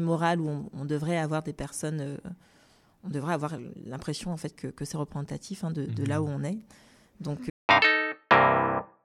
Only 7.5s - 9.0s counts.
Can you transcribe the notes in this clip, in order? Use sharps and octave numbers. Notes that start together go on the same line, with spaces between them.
G2 C3 D#4 F5
D#4 A4
C2 G2 C3 E3 A#3